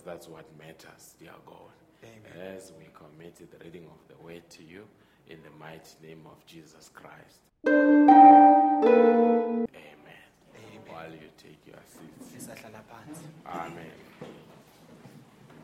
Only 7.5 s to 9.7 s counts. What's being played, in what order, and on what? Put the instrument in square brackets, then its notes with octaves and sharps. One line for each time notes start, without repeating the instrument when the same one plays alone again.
[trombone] D4 [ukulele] C5
[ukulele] D#4 G5
[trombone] A#3 [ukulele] A4 B4